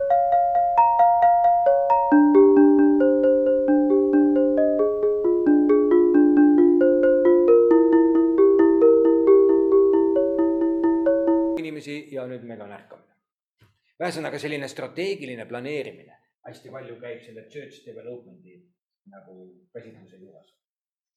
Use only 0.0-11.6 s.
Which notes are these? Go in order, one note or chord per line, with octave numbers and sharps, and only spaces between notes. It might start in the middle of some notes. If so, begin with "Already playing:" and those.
Already playing: C#5
F5
F5
F5
A#5
F5
F5
F5
C#5
A#5
D4
G4
D4
D4
C5
C5
C5
D4
G4
D4
C5
D#5
G#4
G#4
F4
D4
G#4
F4
D4
D4
F4
C5
C5
F4
A#4
E4
E4
E4
G4
E4
A#4
E4
G4
E4
G4
E4
C#5
E4
E4
E4
C#5
E4